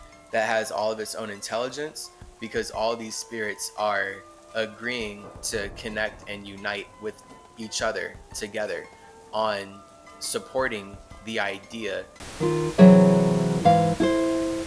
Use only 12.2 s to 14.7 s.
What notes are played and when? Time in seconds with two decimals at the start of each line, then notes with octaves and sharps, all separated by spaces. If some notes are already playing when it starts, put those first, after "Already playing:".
12.40 D#3 F4
12.78 C3 E3 F#3 G#4 E5 G5
13.64 G#2 E3 F5
14.00 E4 G#4 C5